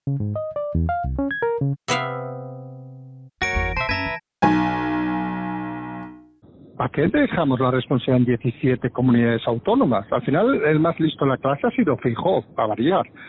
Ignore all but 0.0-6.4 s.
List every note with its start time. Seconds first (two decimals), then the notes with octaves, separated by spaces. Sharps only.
0.07 C#3
0.20 G#2
0.36 D#5
0.56 D5
0.75 E2
0.89 F5
1.04 C2
1.19 C#4
1.31 G#6
1.42 A#4
1.61 C#3
1.88 C3 B3 E5 F5
3.42 F#2 F#4 A#4 C#5 A#6 D7
3.53 G1 E2
3.77 B2 C5 E5 A5
3.89 F#2 C#4 B4 E5 A#5 G#6 A#6
4.06 E3
4.42 B1 G#5